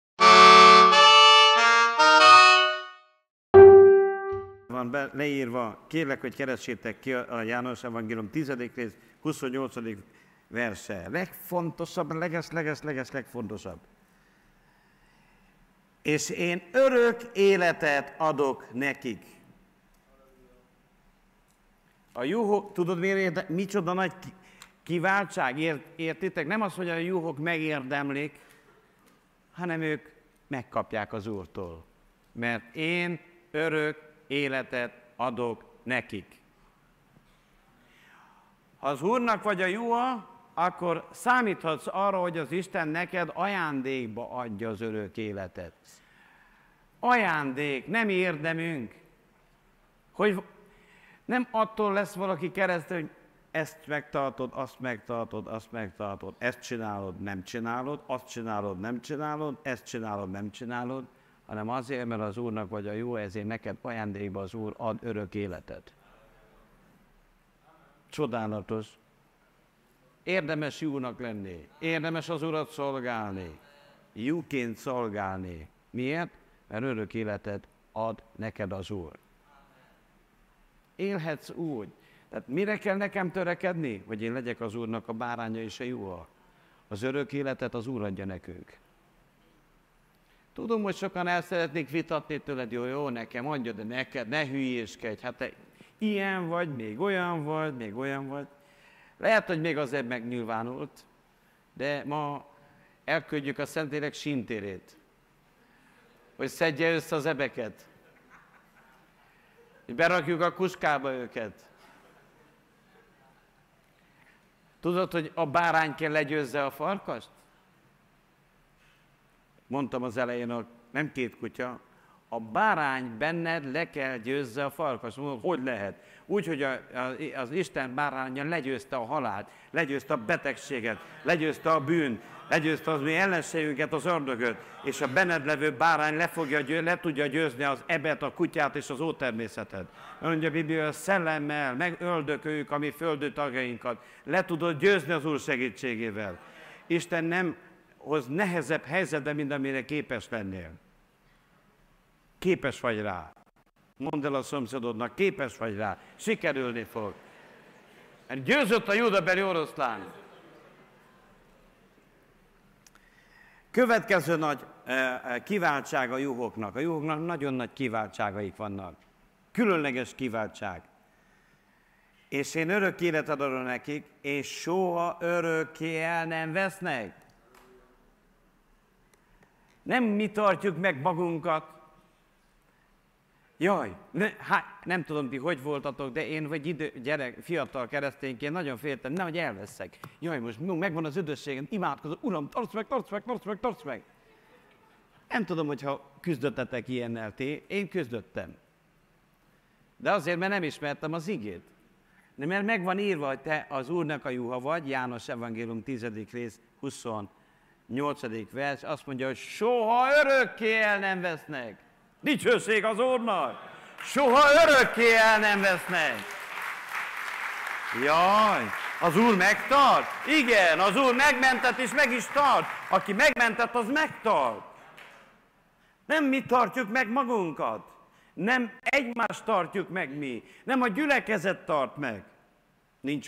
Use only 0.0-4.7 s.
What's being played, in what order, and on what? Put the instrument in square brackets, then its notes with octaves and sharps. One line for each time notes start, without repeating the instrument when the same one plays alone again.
[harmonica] F#3 A3 D6
A4 D5
A#3
D#4 A#4
F#4 D#5
[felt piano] G4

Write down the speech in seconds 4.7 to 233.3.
van be, leírva, kérlek, hogy keressétek ki a János Evangélium 10. rész, 28. verse. Legfontosabb, leges, leges, leges, legfontosabb. És én örök életet adok nekik. A juhok, tudod miért, micsoda nagy kiváltság, ért, értitek? Nem az, hogy a juhok megérdemlik, hanem ők megkapják az Úrtól. Mert én örök életet adok nekik. Ha az Úrnak vagy a jóa, akkor számíthatsz arra, hogy az Isten neked ajándékba adja az örök életet. Ajándék, nem érdemünk. Hogy nem attól lesz valaki keresztül, hogy ezt megtartod, azt megtartod, azt megtartod, ezt csinálod, nem csinálod, azt csinálod, nem csinálod, ezt csinálod, nem csinálod, hanem azért, mert az Úrnak vagy a jó, ezért neked ajándékba az Úr ad örök életet. Csodálatos. Érdemes jónak lenni, érdemes az Urat szolgálni, jóként szolgálni. Miért? Mert örök életet ad neked az Úr. Élhetsz úgy. Tehát mire kell nekem törekedni? Hogy én legyek az Úrnak a báránya és a jó. Az örök életet az Úr adja nekünk. Tudom, hogy sokan el szeretnék vitatni tőled, jó, jó, nekem mondja, de neked ne hülyéskedj, hát te ilyen vagy, még olyan vagy, még olyan vagy. Lehet, hogy még azért megnyilvánult, de ma elküldjük a Szentlélek sintérét, hogy szedje össze az ebeket, hogy berakjuk a kuskába őket. Tudod, hogy a bárány kell legyőzze a farkast? mondtam az elején, a, nem két kutya, a bárány benned le kell győzze a farkas. Mondom, hogy lehet? Úgy, hogy a, a, az Isten báránya legyőzte a halált, legyőzte a betegséget, legyőzte a bűn, legyőzte az mi ellenségünket, az ördögöt, és a benned levő bárány le, fogja, le tudja győzni az ebet, a kutyát és az ótermészetet. Mondja a Biblia, a szellemmel megöldököljük a mi földő tagjainkat. Le tudod győzni az Úr segítségével. Isten nem hoz nehezebb helyzetbe, mint amire képes lennél. Képes vagy rá. Mondd el a szomszédodnak, képes vagy rá. Sikerülni fog. Mert győzött a judabeli oroszlán. Következő nagy e, kiváltság a juhoknak. A juhoknak nagyon nagy kiváltságaik vannak. Különleges kiváltság. És én örök életet adom nekik, és soha örökké el nem vesznek. Nem mi tartjuk meg magunkat. Jaj, ne, há, nem tudom ti, hogy voltatok, de én vagy idő, gyerek, fiatal keresztényként nagyon féltem, nehogy elveszek. Jaj, most megvan az üdvösségem, imádkozom, Uram, tarts meg, tarts meg, tarts meg, tarts meg. Nem tudom, hogyha küzdöttetek ilyennel ti, én küzdöttem. De azért, mert nem ismertem az igét. De mert megvan írva, hogy te az Úrnak a juha vagy, János Evangélium 10. rész 28. vers, azt mondja, hogy soha örökké el nem vesznek. Dicsőség az Úrnak! Soha örökké el nem vesznek. Jaj, az Úr megtart? Igen, az Úr megmentett és meg is tart. Aki megmentett, az megtart. Nem mi tartjuk meg magunkat. Nem egymást tartjuk meg mi. Nem a gyülekezet tart meg. Nincs